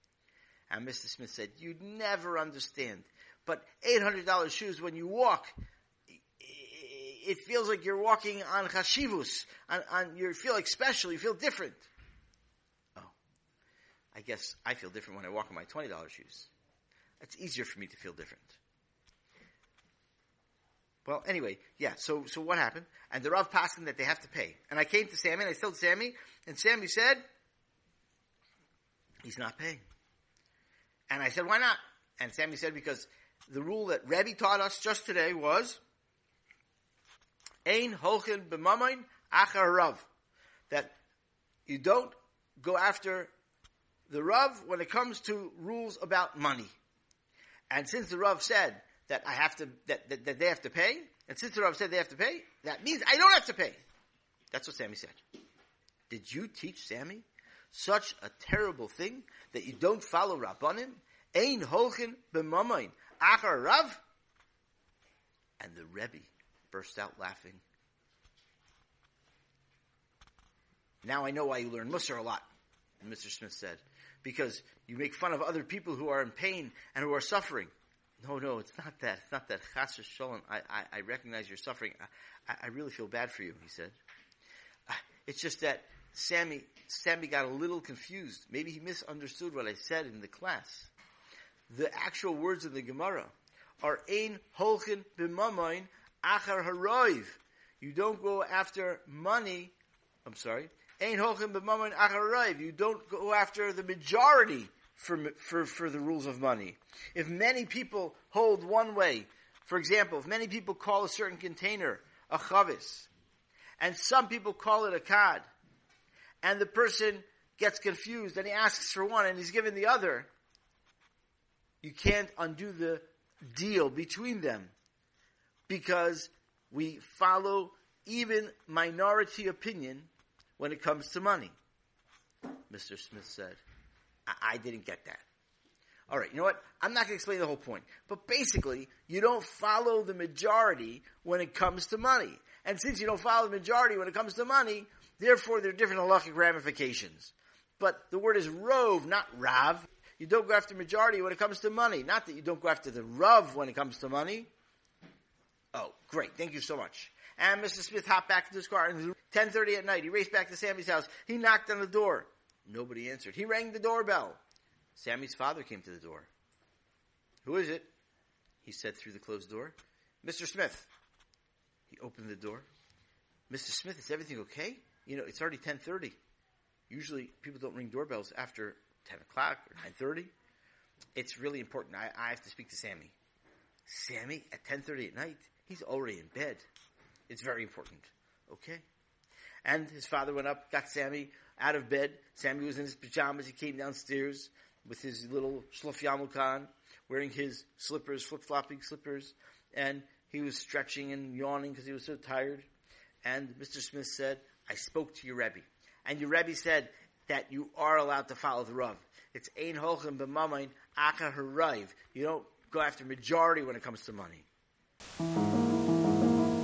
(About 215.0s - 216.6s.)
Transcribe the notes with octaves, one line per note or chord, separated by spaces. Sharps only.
E3
G#2
A#3
E4
E3
G#2
A#3
E4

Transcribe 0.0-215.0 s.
And Mr. Smith said, you'd never understand. But $800 shoes when you walk, it feels like you're walking on chashivus. On, on, you feel like special. You feel different. Oh, I guess I feel different when I walk in my $20 shoes. It's easier for me to feel different. Well, anyway, yeah. So, so what happened? And the Rav passed that they have to pay. And I came to Sammy and I told Sammy, and Sammy said, he's not paying. And I said, why not? And Sammy said, because the rule that Rebbe taught us just today was, Ein holchin b'mamain achar rav. That you don't go after the Rav when it comes to rules about money. And since the Rav said that I have to, that, that, that they have to pay, and since the Rav said they have to pay, that means I don't have to pay. That's what Sammy said. Did you teach Sammy such a terrible thing that you don't follow Rabbanim? Ein holchin b'mamain achar Rav? And the Rebbe burst out laughing. Now I know why you learn Musar a lot, Mr. Smith said. Because you make fun of other people who are in pain and who are suffering. No, no, it's not that. It's not that. Chas. I, I, I recognize your suffering. I, I really feel bad for you, he said. Uh, it's just that Sammy, Sammy got a little confused. Maybe he misunderstood what I said in the class. The actual words of the Gemara are Ein Holchin b'mamain achar haroiv. You don't go after money. I'm sorry. Ein Holchin b'mamain achar haroiv. You don't go after the majority for, for, for the rules of money. If many people hold one way, for example, if many people call a certain container a chavis, and some people call it a kad, and the person gets confused and he asks for one and he's given the other, you can't undo the deal between them because we follow even minority opinion when it comes to money. Mr. Smith said, I, I didn't get that. All right, you know what? I'm not going to explain the whole point. But basically, you don't follow the majority when it comes to money. And since you don't follow the majority when it comes to money, therefore there are different halachic ramifications. But the word is rove, not rav. You don't go after majority when it comes to money. Not that you don't go after the rav when it comes to money. Oh, great. Thank you so much. And Mr. Smith hopped back into his car and 10.30 at night, he raced back to Sammy's house. He knocked on the door. Nobody answered. He rang the doorbell. Sammy's father came to the door. Who is it? He said through the closed door. Mr. Smith. He opened the door. Mr. Smith, is everything okay? You know, it's already 10.30. Usually people don't ring doorbells after 10 o'clock or 9.30. It's really important. I, I have to speak to Sammy. Sammy at 10.30 at night? He's already in bed. It's very important. Okay? And his father went up, got Sammy out of bed. Sammy was in his pajamas. He came downstairs with his little shluf wearing his slippers, flip-flopping slippers, and he was stretching and yawning because he was so tired. And Mr. Smith said, I spoke to your Rebbe. And your Rebbe said that you are allowed to follow the Rav. It's Ein Holchem B'mamain Aka Harav. You don't go after majority when it comes to money.